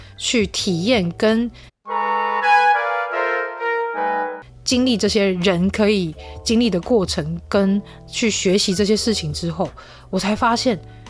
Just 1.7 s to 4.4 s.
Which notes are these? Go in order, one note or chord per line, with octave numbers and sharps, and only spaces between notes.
G#3 A4 B4 A#5 C#6
B4 G#5
A#4 B4 D5 F5
F4 A4 A#4 C5 E5
A#4
G3 A3 D#4 B4 G#5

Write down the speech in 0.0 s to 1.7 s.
去体验跟